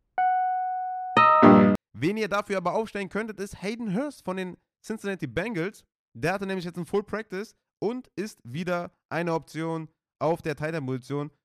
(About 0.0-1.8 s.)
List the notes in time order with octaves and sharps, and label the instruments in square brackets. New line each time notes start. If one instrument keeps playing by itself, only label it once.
[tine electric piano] F#5
[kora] D#5 [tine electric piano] A#5 E6
[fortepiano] A#1 G2 G4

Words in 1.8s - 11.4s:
Wen ihr dafür aber aufstellen könntet, ist Hayden Hurst von den Cincinnati Bengals. Der hatte nämlich jetzt ein Full Practice und ist wieder eine Option auf der Titan-Position.